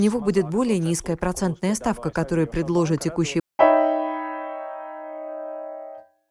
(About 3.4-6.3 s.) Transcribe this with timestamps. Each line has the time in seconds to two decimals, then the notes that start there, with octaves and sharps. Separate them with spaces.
3.59 D#4 C#5 E5 G5 B5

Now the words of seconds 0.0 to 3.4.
него будет более низкая процентная ставка, которую предложит текущий